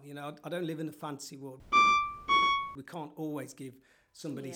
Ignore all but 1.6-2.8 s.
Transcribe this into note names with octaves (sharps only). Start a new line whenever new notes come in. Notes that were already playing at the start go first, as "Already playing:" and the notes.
D6
C#6